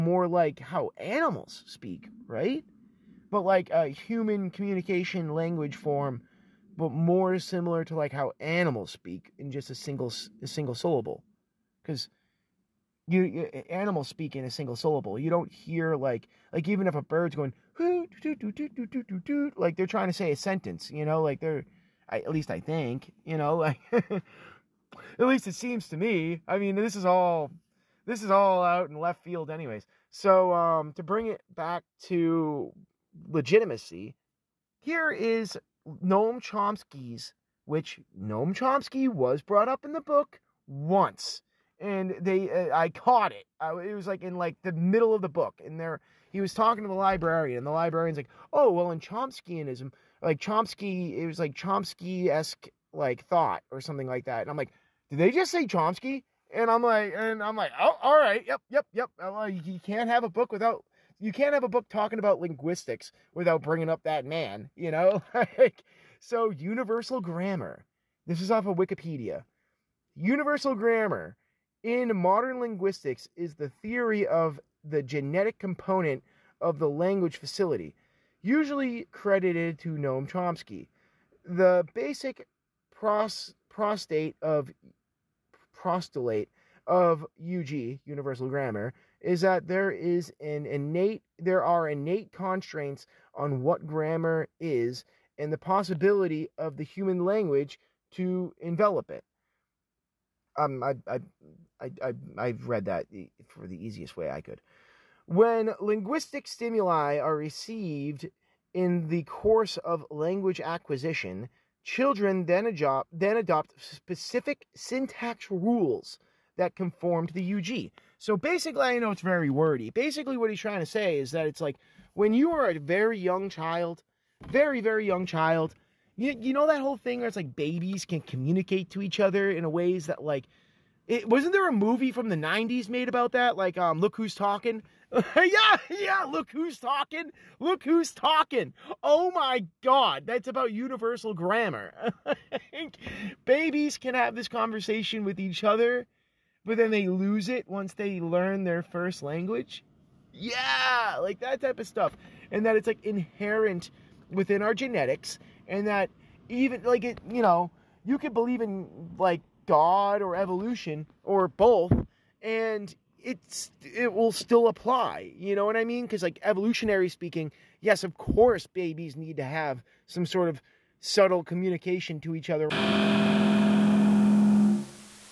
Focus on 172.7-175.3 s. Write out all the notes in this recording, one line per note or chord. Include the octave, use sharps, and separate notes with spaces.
G#3 C#4 E4 F4 G4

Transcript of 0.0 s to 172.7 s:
more like how animals speak, right? But like a human communication language form but more similar to like how animals speak in just a single a single syllable. Because you, you, animals speak in a single syllable. You don't hear like like even if a bird's going like they're trying to say a sentence you know? Like they're I, at least i think you know? Like at least it seems to me. I mean this is all this is all out in left field anyways so um to bring it back to legitimacy here is Noam Chomsky's, which Noam Chomsky was brought up in the book once, and they uh, I caught it. I, it was like in like the middle of the book, and there he was talking to the librarian, and the librarian's like, "Oh, well, in Chomskyanism, like Chomsky, it was like Chomsky esque like thought or something like that." And I'm like, "Did they just say Chomsky?" And I'm like, and I'm like, "Oh, all right, yep, yep, yep." Uh, like, you can't have a book without you can't have a book talking about linguistics without bringing up that man, you know? like, so, universal grammar. This is off of Wikipedia. Universal grammar in modern linguistics is the theory of the genetic component of the language facility, usually credited to Noam Chomsky. The basic pros, prostate of prostolate of UG, universal grammar, is that there is an innate there are innate constraints on what grammar is and the possibility of the human language to envelop it. Um, I, I, I, I, I've read that for the easiest way I could. When linguistic stimuli are received in the course of language acquisition, children then adopt, then adopt specific syntax rules that conform to the UG. So basically, I know it's very wordy. Basically, what he's trying to say is that it's like when you are a very young child, very, very young child, you, you know that whole thing where it's like babies can communicate to each other in ways that like it wasn't there a movie from the 90s made about that like um look who's talking yeah yeah look who's talking look who's talking oh my god that's about universal grammar babies can have this conversation with each other but then they lose it once they learn their first language. Yeah, like that type of stuff. And that it's like inherent within our genetics, and that even like it, you know, you could believe in like God or evolution or both, and it's it will still apply. You know what I mean? Because like evolutionary speaking, yes, of course, babies need to have some sort of subtle communication to each other,